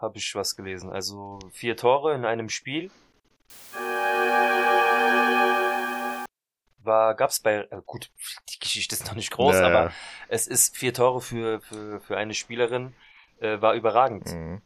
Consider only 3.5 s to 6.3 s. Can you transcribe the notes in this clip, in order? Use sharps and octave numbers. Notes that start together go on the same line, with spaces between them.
B3 F#4 A#4 D5 G5 G#5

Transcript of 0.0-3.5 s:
Habe ich was gelesen. Also vier Tore in einem Spiel.